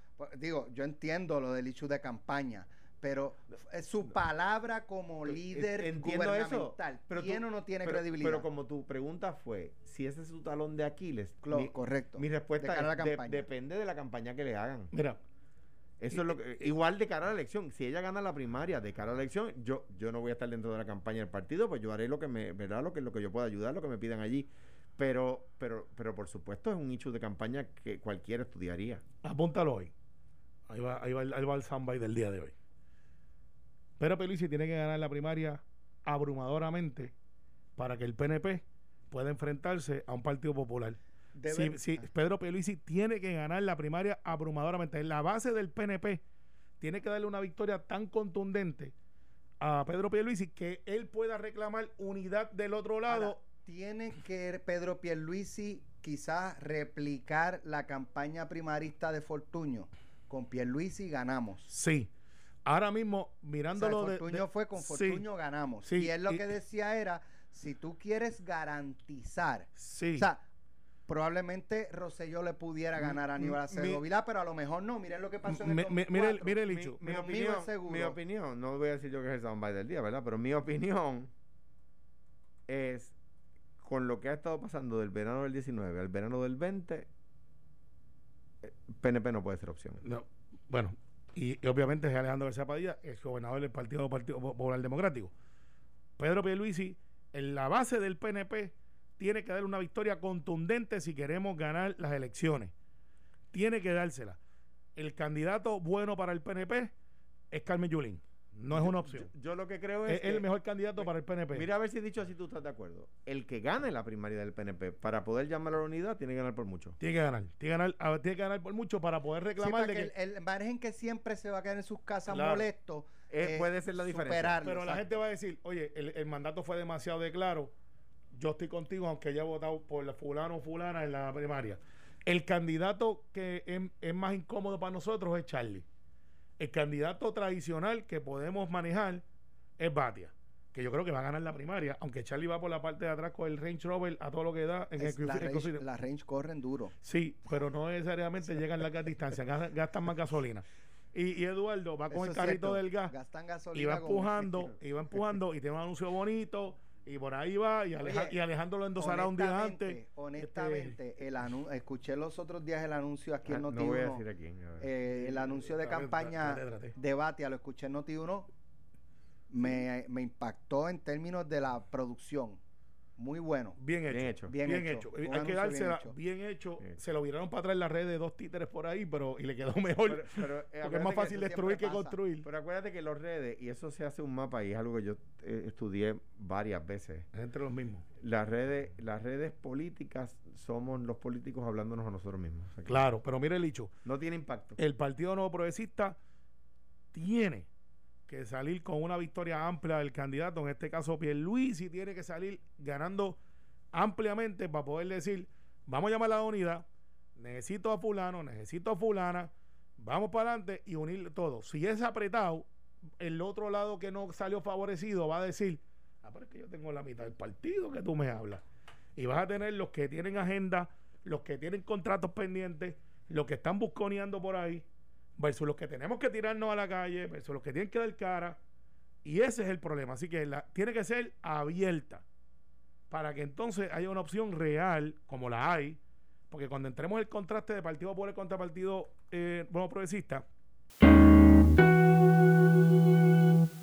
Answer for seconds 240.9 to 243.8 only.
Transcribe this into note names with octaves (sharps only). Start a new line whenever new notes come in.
D#2 G#3 C#4 D#4
E3 F#4